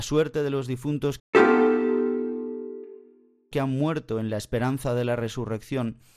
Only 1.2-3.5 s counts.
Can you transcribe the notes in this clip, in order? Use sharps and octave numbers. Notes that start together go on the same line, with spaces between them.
B3 D#4 F4 G4 A4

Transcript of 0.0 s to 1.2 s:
suerte de los difuntos